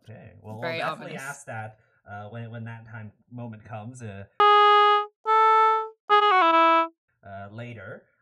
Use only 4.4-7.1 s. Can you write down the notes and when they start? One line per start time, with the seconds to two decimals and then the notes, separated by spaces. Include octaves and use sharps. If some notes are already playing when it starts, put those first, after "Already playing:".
Already playing: G#4
5.27 A4
6.10 G#4
6.21 G#4
6.31 F#4
6.42 E4
6.52 E4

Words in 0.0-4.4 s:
Okay. Well, we'll definitely ominous. ask that uh, when when that time moment comes uh,